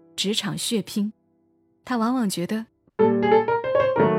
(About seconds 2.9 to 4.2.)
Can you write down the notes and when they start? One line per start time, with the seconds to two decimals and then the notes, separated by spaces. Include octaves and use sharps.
2.99 A#2 G3 A4
3.23 G#4
3.31 A4
3.48 A#4
3.64 C5
3.75 C#5
3.80 C5
3.96 D#3 F#3 A3 A#4